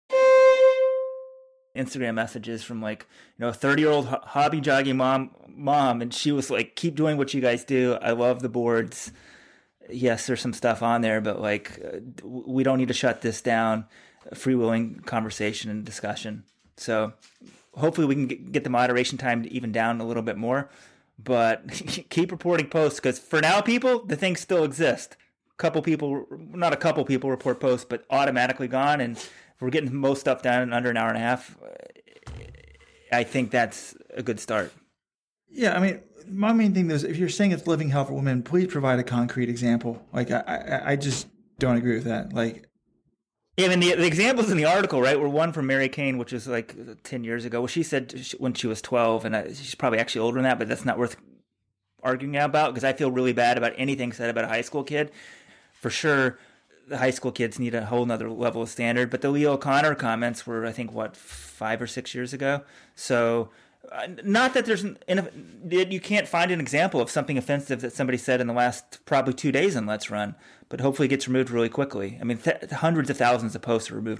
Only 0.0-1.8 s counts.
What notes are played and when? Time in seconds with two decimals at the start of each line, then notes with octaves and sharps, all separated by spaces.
0.12 C5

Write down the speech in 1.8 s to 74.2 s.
Instagram messages from like you know a 30 year old hobby jogging mom mom and she was like keep doing what you guys do. I love the boards. Yes there's some stuff on there but like uh, we don't need to shut this down. Freewheeling conversation and discussion. So hopefully we can get the moderation time to even down a little bit more but keep reporting posts because for now people the things still exist. Couple people not a couple people report posts but automatically gone and we're getting most stuff done in under an hour and a half, I think that's a good start. Yeah, I mean, my main thing is if you're saying it's living hell for women, please provide a concrete example. Like, I, I, I just don't agree with that. Like, yeah, I mean, the, the, examples in the article, right, were one from Mary Cain, which was like 10 years ago. Well, she said she, when she was 12, and I, she's probably actually older than that, but that's not worth arguing about because I feel really bad about anything said about a high school kid. For sure, the high school kids need a whole nother level of standard. But the Leah O'Connor comments were, I think, what five or six years ago. So uh, not that there's an, you can't find an example of something offensive that somebody said in the last probably two days on Let's Run, but hopefully it gets removed really quickly. I mean, th- hundreds of thousands of posts are removed